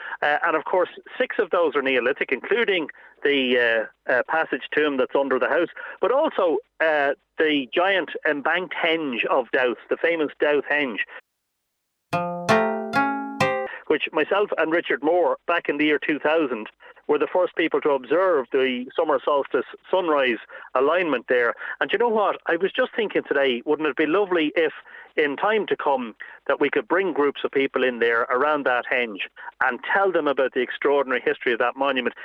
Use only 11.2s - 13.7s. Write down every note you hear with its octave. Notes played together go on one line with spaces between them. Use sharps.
F3
A3 F4 G4 A#5
C#4 F5
G4 C5 D#5